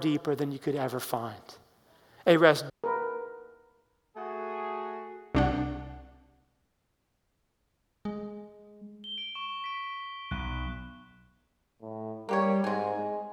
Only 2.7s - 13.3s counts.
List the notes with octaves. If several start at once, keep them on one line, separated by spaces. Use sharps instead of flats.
A#4 B4 B5
A3 F#4 G#4
C2 D4 F#5
G#3
G7
D7
C#6 E7
C#6 B6 D7
B1 F#6
A2
G3 A#3 G4 C#5
G#2 C4 G#5
G#3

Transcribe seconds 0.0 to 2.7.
deeper than you could ever find. A rest